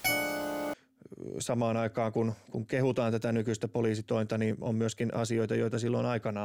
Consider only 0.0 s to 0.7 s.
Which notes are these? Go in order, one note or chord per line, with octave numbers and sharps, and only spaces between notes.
A2 F3 G#3 D4 F#5